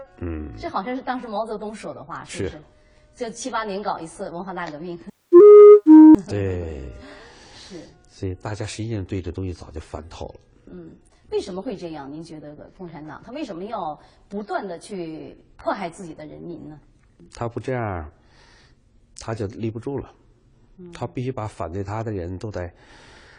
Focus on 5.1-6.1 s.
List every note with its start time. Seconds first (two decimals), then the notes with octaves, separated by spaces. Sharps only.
5.33 F4
5.40 G#4
5.87 D#4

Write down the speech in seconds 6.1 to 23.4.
对，是。所以大家实际上对这东西早就烦透了。嗯，为什么会这样？您觉得共产党他为什么要不断的去迫害自己的人民呢？他不这样，他就立不住了。他必须把反对他的人都得